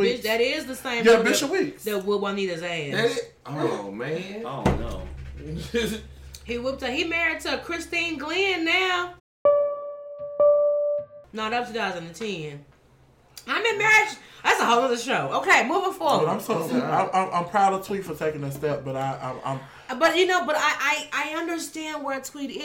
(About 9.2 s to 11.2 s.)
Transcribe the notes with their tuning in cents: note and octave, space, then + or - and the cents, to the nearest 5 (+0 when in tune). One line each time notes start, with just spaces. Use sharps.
D5 -25
D5 -5